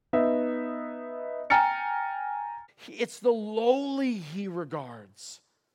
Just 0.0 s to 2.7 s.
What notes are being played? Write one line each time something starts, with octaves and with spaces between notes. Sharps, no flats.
B3 D#4 E5
G5 G#5 A#5 F6 A6 C#7